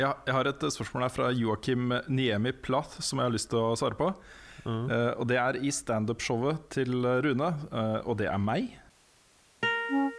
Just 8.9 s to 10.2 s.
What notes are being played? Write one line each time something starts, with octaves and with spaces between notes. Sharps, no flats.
A#4
C#4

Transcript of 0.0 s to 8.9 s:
Ja, jeg har et spørsmål her fra Joakim Niemi Plath som jeg har lyst til å svare på. Mm. Uh, og Det er i standup-showet til Rune, uh, og det er meg.